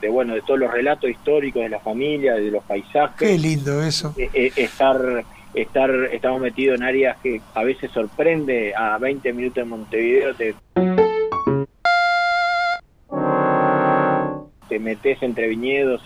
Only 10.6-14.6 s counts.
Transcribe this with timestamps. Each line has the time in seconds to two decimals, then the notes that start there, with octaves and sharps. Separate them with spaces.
10.76 F#3
10.98 A4
11.32 C#6
11.47 C#3
11.85 F5
13.12 D3 D#3 F#3 C4 D4 C#5